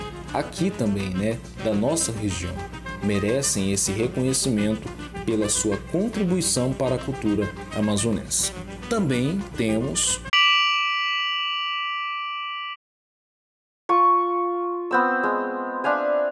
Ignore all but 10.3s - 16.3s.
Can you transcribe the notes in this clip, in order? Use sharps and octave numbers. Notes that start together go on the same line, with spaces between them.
D6 B6 D7 F7 F#7
F4 C#6
B3 C4 E6
G#3
D4 E5 F5 G#5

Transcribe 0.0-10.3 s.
aqui também, né, da nossa região. Merecem esse reconhecimento pela sua contribuição para a cultura amazonense. Também temos,